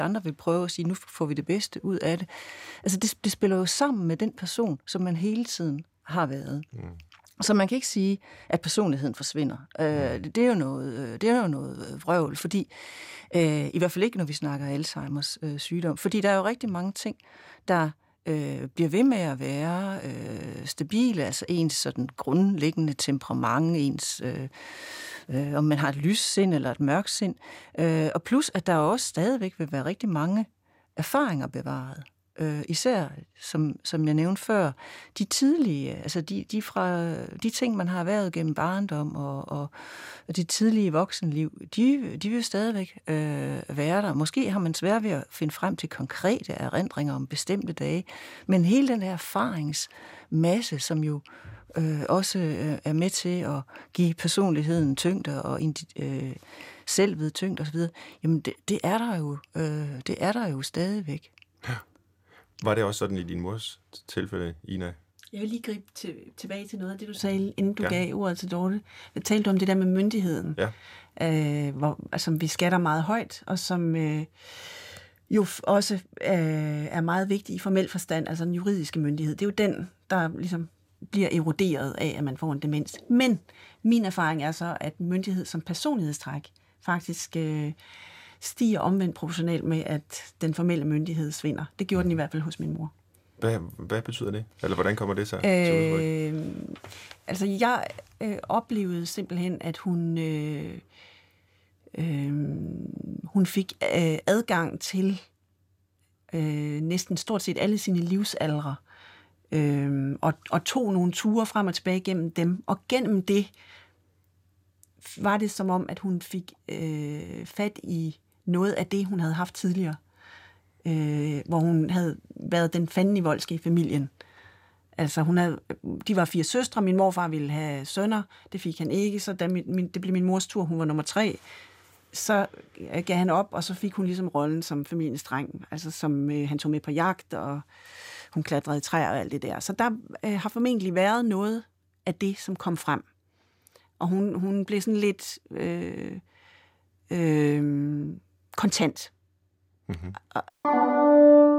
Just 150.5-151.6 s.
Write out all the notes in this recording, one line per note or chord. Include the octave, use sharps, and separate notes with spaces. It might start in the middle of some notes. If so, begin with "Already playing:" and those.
D4
B3
D4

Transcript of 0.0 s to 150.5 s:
Andre vil prøve at sige, nu får vi det bedste ud af det. Altså det, det spiller jo sammen med den person, som man hele tiden har været. Mm. Så man kan ikke sige, at personligheden forsvinder. Øh, det, er jo noget, øh, det er jo noget øh, vrøvl, fordi øh, i hvert fald ikke, når vi snakker Alzheimers øh, sygdom, fordi der er jo rigtig mange ting, der øh, bliver ved med at være øh, stabile, altså ens sådan grundlæggende temperament, ens, øh, øh, om man har et lys sind eller et mørkt sind, øh, og plus at der også stadigvæk vil være rigtig mange erfaringer bevaret øh, især, som, som jeg nævnte før, de tidlige, altså de, de, fra, de ting, man har været gennem barndom og, og, og det tidlige voksenliv, de, de vil stadigvæk øh, være der. Måske har man svært ved at finde frem til konkrete erindringer om bestemte dage, men hele den her erfaringsmasse, som jo øh, også øh, er med til at give personligheden tyngde og øh, selvet tyngde osv., jamen det, det, er der jo, øh, det er der jo stadigvæk. Ja. Var det også sådan i din mors tilfælde, Ina? Jeg vil lige gribe til, tilbage til noget af det, du sagde, inden du ja. gav ordet til Dorte. Jeg talte om det der med myndigheden, ja. øh, hvor, altså, vi skatter meget højt, og som øh, jo også øh, er meget vigtig i formel forstand, altså den juridiske myndighed. Det er jo den, der ligesom bliver eroderet af, at man får en demens. Men min erfaring er så, at myndighed som personlighedstræk faktisk øh, stiger omvendt proportionalt med, at den formelle myndighed svinder. Det gjorde den i hvert fald hos min mor. Hvad, hvad betyder det? Eller hvordan kommer det så til udtryk? Øh, altså, jeg øh, oplevede simpelthen, at hun, øh, øh, hun fik øh, adgang til øh, næsten stort set alle sine livsaldre, øh, og, og tog nogle ture frem og tilbage gennem dem, og gennem det var det som om, at hun fik øh, fat i noget af det, hun havde haft tidligere, øh, hvor hun havde været den fanden i voldske i familien. Altså, hun havde, de var fire søstre, min morfar ville have sønner, det fik han ikke, så da min, min, det blev min mors tur, hun var nummer tre, så gav han op, og så fik hun ligesom rollen som familiens dreng, altså som øh, han tog med på jagt, og hun klatrede i træer og alt det der. Så der øh, har formentlig været noget af det, som kom frem. Og hun, hun blev sådan lidt øh, øh, kontant. Mm-hmm.